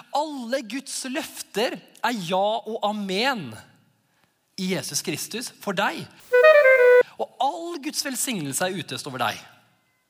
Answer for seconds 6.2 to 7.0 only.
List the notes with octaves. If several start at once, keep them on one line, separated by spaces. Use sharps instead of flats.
B4
D#5
D5
C5
B4